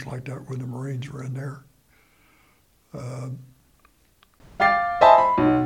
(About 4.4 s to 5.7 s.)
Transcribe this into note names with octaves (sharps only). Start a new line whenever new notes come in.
F5 G5 D6 A6 C7
C5 D#5 E5 G#5 A5 B5
B5
B1